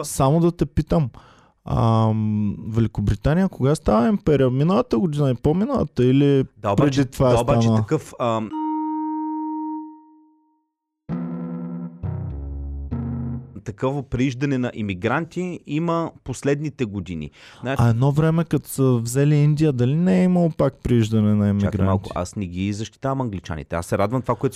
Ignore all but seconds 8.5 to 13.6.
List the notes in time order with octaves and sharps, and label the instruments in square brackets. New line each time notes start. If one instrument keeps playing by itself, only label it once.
[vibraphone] D#4 A#5
[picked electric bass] E3 F3 G#3 B3
F#2 B2 D#3
C#2
E2 C3 A#3